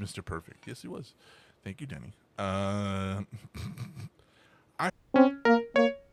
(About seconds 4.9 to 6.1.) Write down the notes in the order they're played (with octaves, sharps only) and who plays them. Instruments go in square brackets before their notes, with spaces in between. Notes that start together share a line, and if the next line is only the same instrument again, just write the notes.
[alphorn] C4 [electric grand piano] C#4
[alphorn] A#3 [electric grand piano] A#4
[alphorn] A#3 [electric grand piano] C#5